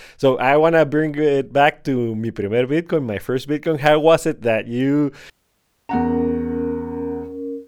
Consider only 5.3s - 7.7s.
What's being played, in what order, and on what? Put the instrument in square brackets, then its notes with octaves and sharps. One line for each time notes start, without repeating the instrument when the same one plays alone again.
[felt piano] E2 F#5 A#5 [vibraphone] C#4 A#4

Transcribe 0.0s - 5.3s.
So I want to bring it back to mi primer Bitcoin, my first Bitcoin. How was it that you